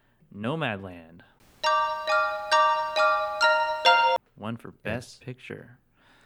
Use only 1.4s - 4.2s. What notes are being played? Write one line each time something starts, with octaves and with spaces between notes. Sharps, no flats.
D#5 A#5 D6 G6
D#5 G#5 D6 F6
D#5 A#5 D6 G6
D#5 G#5 D6 F6
D#5 A#5 F6
C5 F5 A#5 F6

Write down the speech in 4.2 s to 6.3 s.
one for Best Yes. Picture.